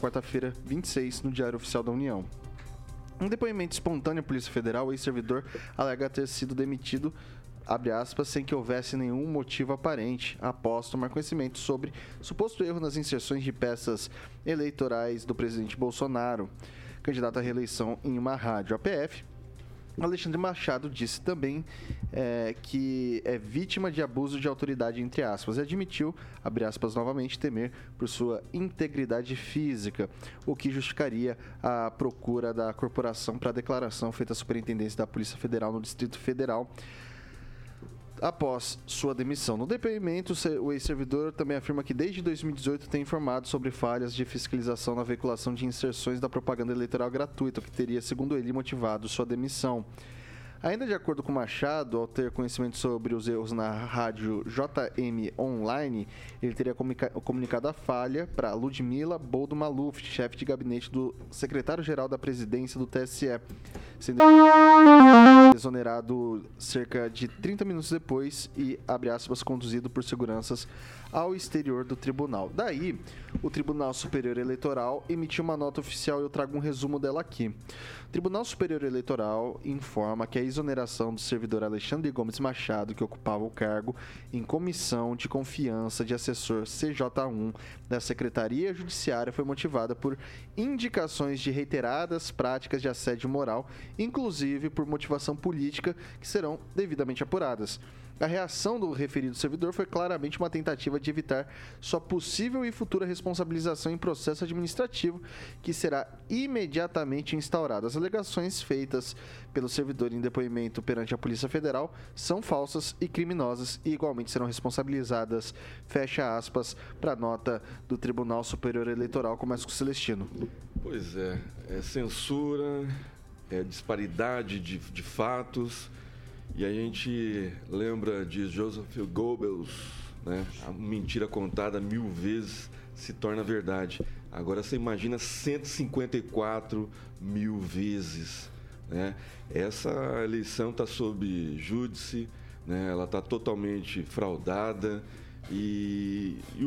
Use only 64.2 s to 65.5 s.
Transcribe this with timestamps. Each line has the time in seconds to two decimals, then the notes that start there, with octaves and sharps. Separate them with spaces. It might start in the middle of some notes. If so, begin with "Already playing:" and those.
Already playing: D#4
64.86 D4
65.00 C4
65.13 A#3
65.26 C4